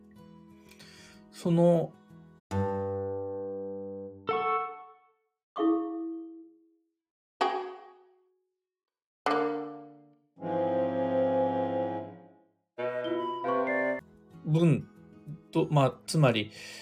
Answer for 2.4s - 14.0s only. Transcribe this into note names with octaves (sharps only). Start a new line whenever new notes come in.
G2
A4 F#5 C#6
E4 G#4 F5 C#6 D#6
F#4 G#4 G5
D3 A#3
G#2 E3 F3 G#3 C4 C#4
B2 D#5
E4 F4 G7
B5
C3 B4 F5 C#6
D5 C7